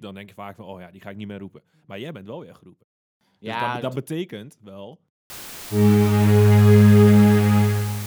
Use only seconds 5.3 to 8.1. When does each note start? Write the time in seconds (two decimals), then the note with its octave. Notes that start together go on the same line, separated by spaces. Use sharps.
5.70 G#2 G#3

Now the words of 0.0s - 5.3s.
Dan denk je vaak van, oh ja, die ga ik niet meer roepen. Maar jij bent wel weer geroepen. Dus ja, dat, dat het, betekent wel